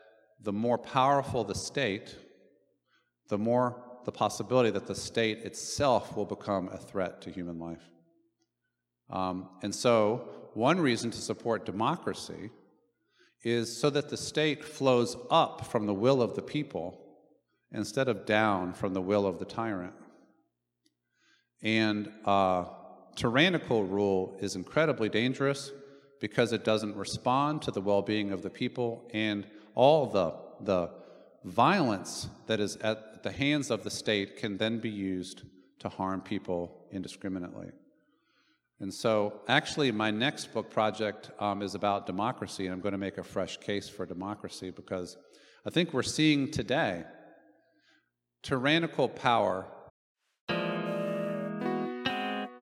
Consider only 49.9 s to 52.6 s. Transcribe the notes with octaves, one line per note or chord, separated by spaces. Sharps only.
E3 F3 G#3 A#3 D5
D5
B3 E4 F#4
G#3 C4 F#5